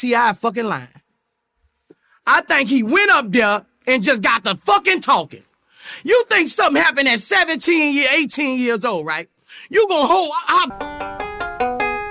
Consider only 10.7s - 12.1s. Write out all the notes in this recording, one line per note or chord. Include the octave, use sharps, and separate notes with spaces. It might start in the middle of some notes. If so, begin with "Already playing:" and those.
Already playing: G3
D4
G3
G#4
F4
B3
G#4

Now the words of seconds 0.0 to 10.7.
Ti fucking lying. I think he went up there and just got the fucking talking. You think something happened at 17 year, 18 years old, right? You gonna hold how